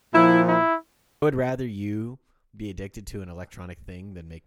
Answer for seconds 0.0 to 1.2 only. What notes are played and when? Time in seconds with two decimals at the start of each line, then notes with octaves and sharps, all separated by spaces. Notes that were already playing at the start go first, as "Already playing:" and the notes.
0.14 A#2 F3 E4
0.45 E4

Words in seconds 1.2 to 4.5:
would rather you be addicted to an electronic thing than make